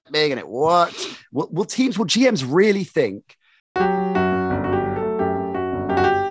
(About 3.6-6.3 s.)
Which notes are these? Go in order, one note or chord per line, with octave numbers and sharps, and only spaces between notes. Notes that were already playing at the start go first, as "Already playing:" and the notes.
F#4
F#3 G4
F#3
F#2 F#4
F#2
G1
F#3 F#4
G4
F#3
A4
A3
F#2 G4
F#2
F#2 F#4
G1
F#2 G4
F#4
G4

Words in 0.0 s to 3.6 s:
big and it worked." Will, will teams, will GMs really think,